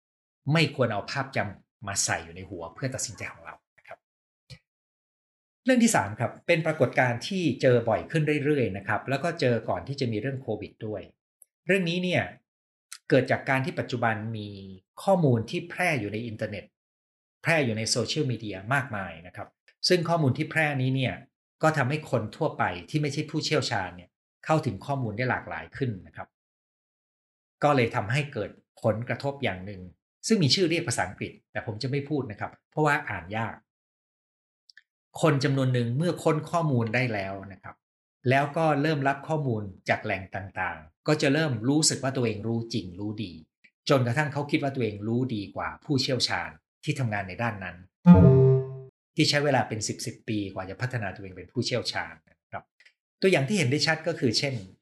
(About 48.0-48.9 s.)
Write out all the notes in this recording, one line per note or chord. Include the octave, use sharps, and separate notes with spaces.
F3
F#2
C3